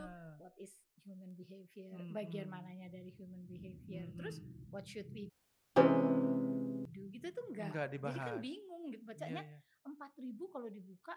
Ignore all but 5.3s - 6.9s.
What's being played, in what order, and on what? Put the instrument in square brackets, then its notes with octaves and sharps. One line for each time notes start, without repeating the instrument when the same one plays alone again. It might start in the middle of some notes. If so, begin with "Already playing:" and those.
[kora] C3 E3 G#3 C#4